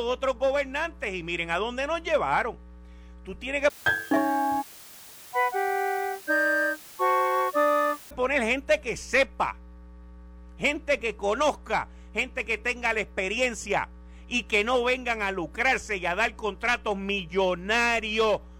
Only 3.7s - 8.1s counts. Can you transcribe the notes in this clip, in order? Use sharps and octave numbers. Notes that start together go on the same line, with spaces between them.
G6 G#6
C#4 D#4 C#5 E5
B4 F#5 B5
G4 F#5
D#4 D5 G6
F#4 C5 A5 C#6
D4 D5 D6 D#6